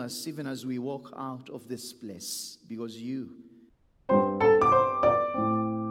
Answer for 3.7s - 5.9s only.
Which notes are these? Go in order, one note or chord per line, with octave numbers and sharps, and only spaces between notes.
G2 G3 C4 C5 C6
A4 A5
D6
C5 C6
D5 D6
A2 A3 C4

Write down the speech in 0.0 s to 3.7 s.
us, even as we walk out of this place, because you